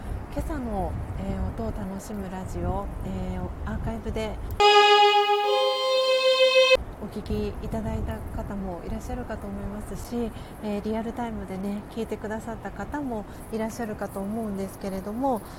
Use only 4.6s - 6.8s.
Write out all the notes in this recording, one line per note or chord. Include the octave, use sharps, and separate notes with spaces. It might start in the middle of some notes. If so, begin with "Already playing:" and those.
Already playing: G#4
C5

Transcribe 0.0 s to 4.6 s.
今朝の、えー、音を楽しむラジオ、えー、アーカイブで